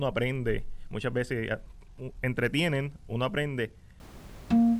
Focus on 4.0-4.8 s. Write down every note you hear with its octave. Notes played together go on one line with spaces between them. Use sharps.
A#3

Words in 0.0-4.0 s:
aprende, muchas veces entretienen, uno aprende,